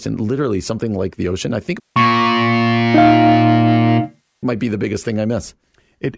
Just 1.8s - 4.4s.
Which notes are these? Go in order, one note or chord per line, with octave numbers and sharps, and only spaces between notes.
A#2 C#6
D#4 F5